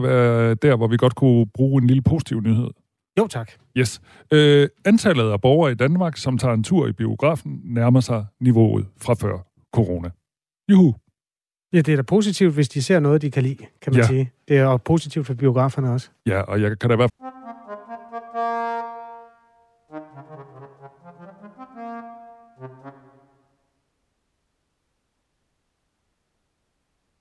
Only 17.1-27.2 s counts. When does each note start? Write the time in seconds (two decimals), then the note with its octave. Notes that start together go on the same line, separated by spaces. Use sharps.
17.22 C4
17.44 A#3
17.67 G#3
17.88 A#3
18.11 A#3
18.33 A#3
19.91 D#3
20.13 C#3
20.28 D#3
20.35 C#3
20.51 C3
20.58 C#3
20.79 C#3
21.03 F3
21.18 F3
21.25 G3
21.41 G#3
21.58 C4
21.75 A#3
22.59 C3
22.82 C#3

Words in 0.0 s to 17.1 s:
være der, hvor vi godt kunne bruge en lille positiv nyhed. Jo, tak. Yes. Øh, antallet af borgere i Danmark, som tager en tur i biografen, nærmer sig niveauet fra før corona. Juhu. Ja, det er da positivt, hvis de ser noget, de kan lide, kan man ja. sige. Det er også positivt for biograferne også. Ja, og jeg kan da i hvert